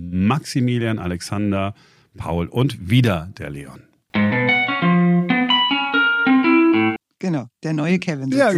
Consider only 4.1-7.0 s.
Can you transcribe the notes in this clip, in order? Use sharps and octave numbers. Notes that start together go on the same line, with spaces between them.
G#2
B2
F#5
C#4
F3
B3
B5
C#4
A#4
C4
E4
A2